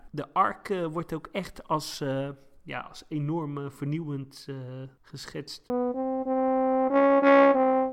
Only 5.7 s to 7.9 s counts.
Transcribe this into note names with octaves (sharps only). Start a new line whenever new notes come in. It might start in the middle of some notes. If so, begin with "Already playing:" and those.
Already playing: B3
C4
C4
C#4
C#4
C4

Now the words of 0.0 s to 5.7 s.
De Ark wordt ook echt als, ja, als enorm vernieuwend geschetst.